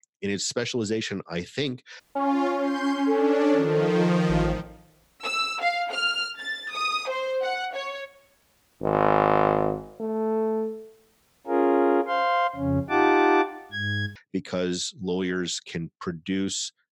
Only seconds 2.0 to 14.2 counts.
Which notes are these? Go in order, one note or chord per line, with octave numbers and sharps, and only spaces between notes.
C#4 F4
C6 G6
D4 A4
D#3 F3
A1
E6
F5
F6
A6
D#6
C5
F#5
C#5
G#1
A3
C#4 F4 G#4 A#4
C5 F5 C6
F2 C#3 C#4
D#4 F4 G4 F#5 A5 D6
G#2 G#6